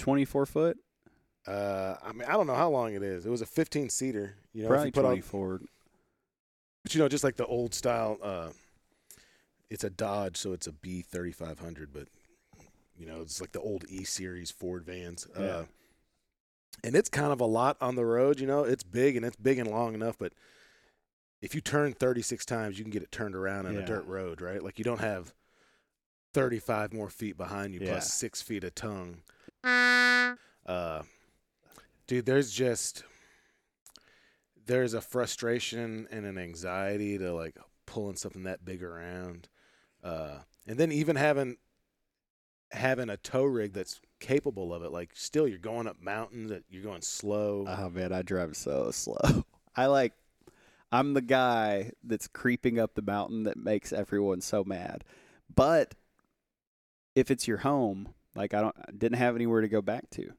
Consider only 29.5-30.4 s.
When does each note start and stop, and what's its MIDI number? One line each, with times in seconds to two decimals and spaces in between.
29.66 30.29 59